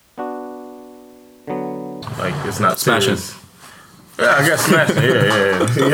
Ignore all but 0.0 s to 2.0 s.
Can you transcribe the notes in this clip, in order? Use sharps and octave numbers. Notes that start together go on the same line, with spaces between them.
B3 D4 F#4
D3 F#3 B3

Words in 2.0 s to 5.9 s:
like it's not Smashing. serious. Yeah, I guess smashing. Yeah, yeah, yeah.